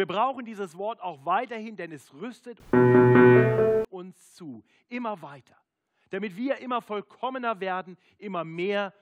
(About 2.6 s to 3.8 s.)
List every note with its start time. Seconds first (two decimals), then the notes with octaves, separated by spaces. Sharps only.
2.73 B2
2.94 B2
3.15 B2
3.36 A3
3.58 A3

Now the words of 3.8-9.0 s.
uns zu, immer weiter, damit wir immer vollkommener werden, immer mehr